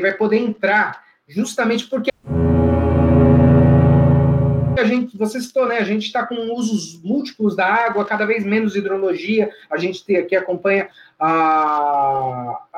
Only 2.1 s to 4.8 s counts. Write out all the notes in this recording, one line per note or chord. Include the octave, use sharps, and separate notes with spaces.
E2 A#2 C#3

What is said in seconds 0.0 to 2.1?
vai poder entrar, justamente porque